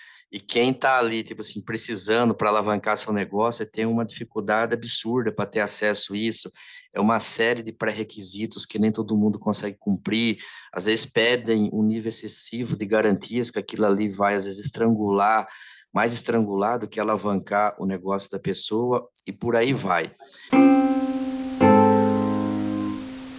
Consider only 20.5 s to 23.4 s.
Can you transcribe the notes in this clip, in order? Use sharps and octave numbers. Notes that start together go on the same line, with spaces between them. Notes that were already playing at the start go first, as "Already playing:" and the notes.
C4 C#4 F4
G#2 C4 A4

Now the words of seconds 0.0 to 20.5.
E quem está ali, tipo assim, precisando para alavancar seu negócio, tem uma dificuldade absurda para ter acesso a isso. É uma série de pré-requisitos que nem todo mundo consegue cumprir. Às vezes pedem um nível excessivo de garantias que aquilo ali vai, às vezes, estrangular, mais estrangular do que alavancar o negócio da pessoa, e por aí vai.